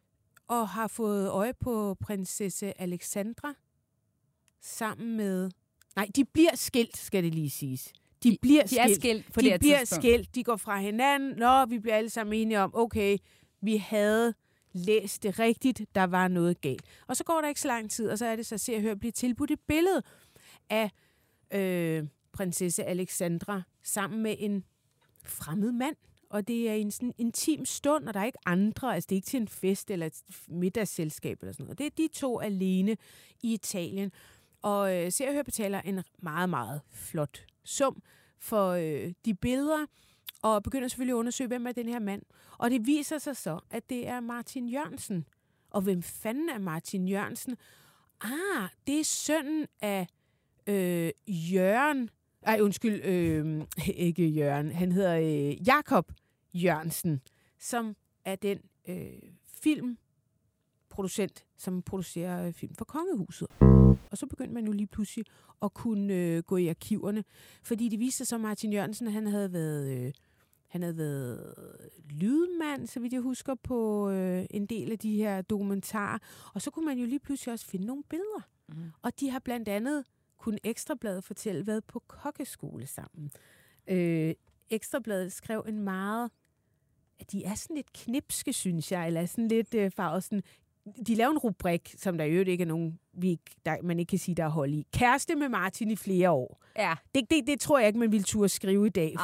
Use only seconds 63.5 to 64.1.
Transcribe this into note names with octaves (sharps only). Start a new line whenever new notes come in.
C2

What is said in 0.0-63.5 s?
og har fået øje på prinsesse Alexandra sammen med... Nej, de bliver skilt, skal det lige siges. De, bliver De er skilt på de det bliver tidspunkt. skilt, de går fra hinanden. Nå, vi bliver alle sammen enige om, okay, vi havde læst det rigtigt, der var noget galt. Og så går der ikke så lang tid, og så er det så, at se og høre blive tilbudt et billede af øh, prinsesse Alexandra sammen med en fremmed mand. Og det er en sådan intim stund, og der er ikke andre. Altså, det er ikke til en fest eller et middagsselskab eller sådan noget. Det er de to alene i Italien. Og øh, Se og Hør betaler en meget, meget flot sum for øh, de billeder, og begynder selvfølgelig at undersøge, hvem er den her mand. Og det viser sig så, at det er Martin Jørgensen. Og hvem fanden er Martin Jørgensen? Ah, det er sønnen af øh, Jørgen. Ej, undskyld, øh, ikke Jørgen. Han hedder øh, Jakob Jørgensen, som er den øh, filmproducent, som producerer øh, film for Kongehuset.